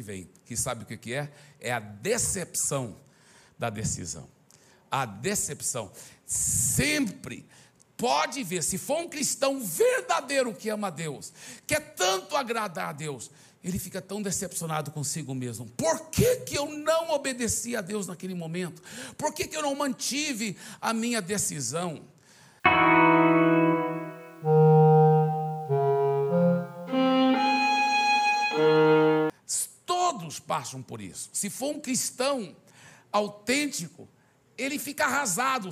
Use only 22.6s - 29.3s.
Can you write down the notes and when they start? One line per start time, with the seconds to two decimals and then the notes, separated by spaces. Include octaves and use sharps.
22.66 E3 D#4 E4 F#4
24.43 D#3
25.68 C#3
26.29 F3
26.90 C4
27.37 G#5
28.55 D#3